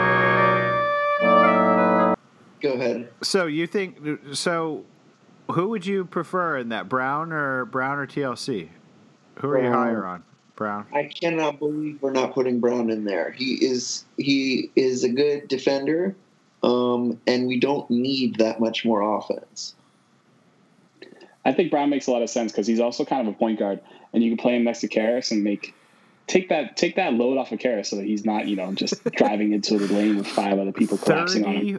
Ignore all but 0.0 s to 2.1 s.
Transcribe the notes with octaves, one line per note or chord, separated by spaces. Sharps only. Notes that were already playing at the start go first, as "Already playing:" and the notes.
Already playing: C#2 B2 F#3 A#3 D#4 C#5
D5
A2 F#3 A#3 D#4 D5
F5
E5
B4
G#4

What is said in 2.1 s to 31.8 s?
go ahead. So you think so? Who would you prefer in that Brown or Brown or TLC? Who are you um, higher on? Brown. I cannot believe we're not putting Brown in there. He is he is a good defender, um, and we don't need that much more offense. I think Brown makes a lot of sense because he's also kind of a point guard, and you can play him next to Caris and make take that take that load off of Caris so that he's not you know just driving into the lane with five other people collapsing on him.